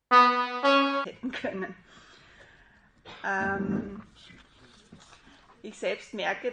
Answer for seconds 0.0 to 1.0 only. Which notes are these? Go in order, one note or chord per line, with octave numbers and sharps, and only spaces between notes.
B3
C#4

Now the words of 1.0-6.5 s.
hätten können. Ähm, ich selbst merke